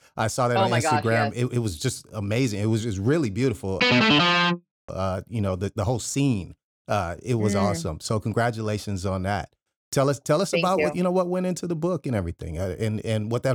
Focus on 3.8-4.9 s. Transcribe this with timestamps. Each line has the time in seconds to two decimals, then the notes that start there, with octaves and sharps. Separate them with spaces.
3.82 B3
3.92 B2
4.01 A3
4.11 D3
4.20 F3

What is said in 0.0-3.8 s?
I saw that oh on Instagram. Gosh, yes. it, it, was just amazing. It was just really beautiful.